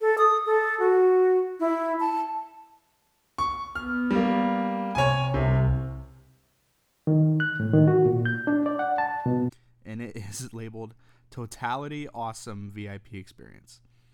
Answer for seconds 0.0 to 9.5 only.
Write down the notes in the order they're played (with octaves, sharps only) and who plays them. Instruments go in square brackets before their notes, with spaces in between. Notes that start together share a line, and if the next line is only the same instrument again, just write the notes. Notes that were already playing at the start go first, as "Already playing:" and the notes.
[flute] A4
D#6
A4
F#4
E4
A5
[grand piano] C#6
[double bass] B3 [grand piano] F6
[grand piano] G3 A#3
[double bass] C3 [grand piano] C#5 G#5
[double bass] C2 [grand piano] C3
[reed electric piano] D#3
F#6
A2
D#3
F#4
A#2
G6
D4
D5
F#5
A5
B2